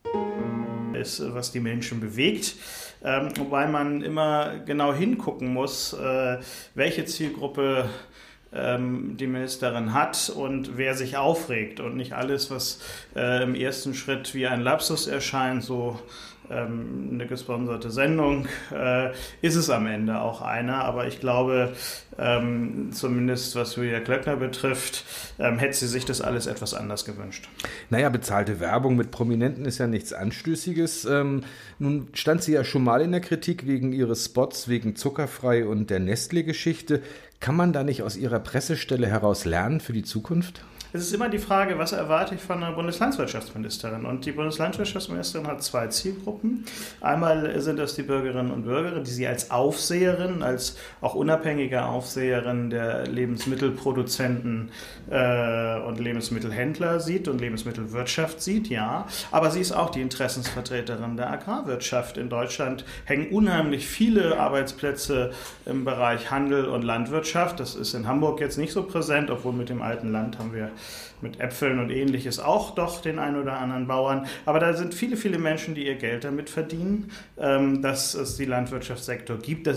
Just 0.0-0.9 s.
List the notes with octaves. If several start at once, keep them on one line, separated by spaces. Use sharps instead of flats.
A#4
G#3 G#4
A#2
A#2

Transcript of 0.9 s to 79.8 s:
ist, was die Menschen bewegt. Ähm, wobei man immer genau hingucken muss, welche Zielgruppe die Ministerin hat und wer sich aufregt und nicht alles, was äh, im ersten Schritt wie ein Lapsus erscheint, so ähm, eine gesponserte Sendung, äh, ist es am Ende auch einer. Aber ich glaube, ähm, zumindest was Julia Klöckner betrifft, ähm, hätte sie sich das alles etwas anders gewünscht. Naja, bezahlte Werbung mit Prominenten ist ja nichts Anstößiges. Ähm, nun stand sie ja schon mal in der Kritik wegen ihres Spots, wegen Zuckerfrei und der Nestle-Geschichte. Kann man da nicht aus ihrer Pressestelle heraus lernen für die Zukunft? Es ist immer die Frage, was erwarte ich von einer Bundeslandwirtschaftsministerin? Und die Bundeslandwirtschaftsministerin hat zwei Zielgruppen. Einmal sind das die Bürgerinnen und Bürger, die sie als Aufseherin, als auch unabhängige Aufseherin der Lebensmittelproduzenten äh, und Lebensmittelhändler sieht und Lebensmittelwirtschaft sieht, ja. Aber sie ist auch die Interessensvertreterin der Agrarwirtschaft. In Deutschland hängen unheimlich viele Arbeitsplätze im Bereich Handel und Landwirtschaft. Das ist in Hamburg jetzt nicht so präsent, obwohl mit dem alten Land haben wir mit Äpfeln und ähnliches auch doch den ein oder anderen Bauern. Aber da sind viele, viele Menschen, die ihr Geld damit verdienen, ähm, dass es die Landwirtschaftssektor gibt, dass